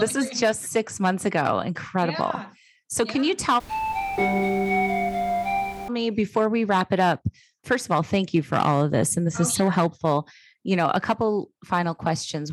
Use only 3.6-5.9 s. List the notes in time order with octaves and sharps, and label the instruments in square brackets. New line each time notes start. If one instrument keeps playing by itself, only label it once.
[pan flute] A5
G5
[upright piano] G3 [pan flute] F#5
[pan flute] F#5
F#5
F5
F5
G5